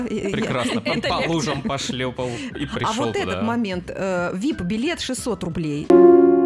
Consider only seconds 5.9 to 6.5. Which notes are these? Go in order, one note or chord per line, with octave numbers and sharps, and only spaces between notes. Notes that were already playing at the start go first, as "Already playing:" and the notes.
Already playing: F#3 C#4 F4